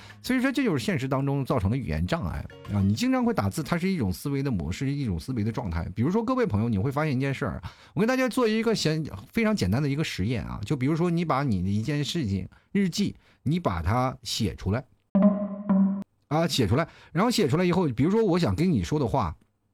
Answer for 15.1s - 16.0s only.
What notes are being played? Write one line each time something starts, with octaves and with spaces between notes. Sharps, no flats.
G3
G#3
G3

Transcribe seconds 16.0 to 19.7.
啊，写出来，然后写出来以后，比如说我想跟你说的话。